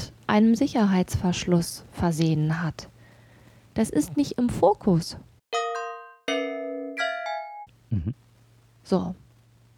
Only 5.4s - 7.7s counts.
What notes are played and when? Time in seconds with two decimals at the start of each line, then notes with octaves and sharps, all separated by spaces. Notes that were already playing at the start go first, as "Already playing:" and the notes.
5.53 A#4 F5 D#6 A#6
5.75 C6 G6
6.28 C#4 A#4 B4 E5 C7 C#7
6.97 E5 F5 F6 G#6 B6 D7
7.26 G#5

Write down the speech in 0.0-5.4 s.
einem Sicherheitsverschluss versehen hat. Das ist nicht im Fokus.